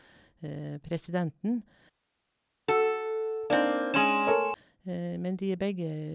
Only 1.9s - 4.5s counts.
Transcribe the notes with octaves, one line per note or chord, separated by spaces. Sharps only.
F#4 A4
A#3 C4 D4 D#4
G#3 C#4 G#5 C6 E7
A4 A#4 C#5